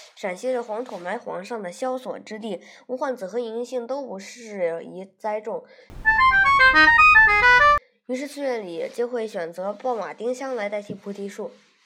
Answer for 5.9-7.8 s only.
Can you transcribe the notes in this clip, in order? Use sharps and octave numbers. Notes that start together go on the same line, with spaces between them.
A5
C6
G5
C#6
C5
D#4
A#5
D#6
A5
G#4
B4
D5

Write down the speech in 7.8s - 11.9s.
于是寺院里就会选择爆马丁香来代替菩提树，